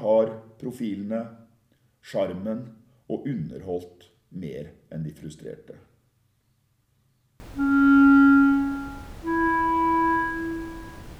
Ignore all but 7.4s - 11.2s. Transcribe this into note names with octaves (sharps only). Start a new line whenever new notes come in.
C#4
E4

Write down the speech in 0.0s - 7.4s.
har profilene, sjarmen og underholdt mer enn de frustrerte.